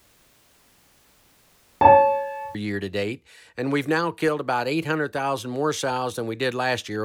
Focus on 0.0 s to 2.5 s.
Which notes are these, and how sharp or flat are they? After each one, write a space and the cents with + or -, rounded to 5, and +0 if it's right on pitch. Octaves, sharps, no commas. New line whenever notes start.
C#5 +0 A5 -25